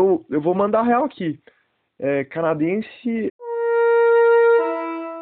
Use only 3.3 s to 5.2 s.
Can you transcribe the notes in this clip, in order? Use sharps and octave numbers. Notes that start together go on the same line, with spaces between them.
A#4
E4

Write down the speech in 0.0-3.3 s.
eu, eu vou mandar real aqui. É, canadense